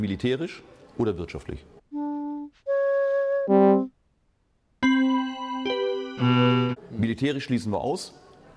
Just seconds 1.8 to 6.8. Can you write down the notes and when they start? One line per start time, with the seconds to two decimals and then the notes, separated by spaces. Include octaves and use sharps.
1.92 D4
2.67 C#5
3.49 G3 C4
4.83 C4 B5 F#7
5.66 G4 B4
6.19 B2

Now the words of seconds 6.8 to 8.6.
Militärisch schließen wir aus,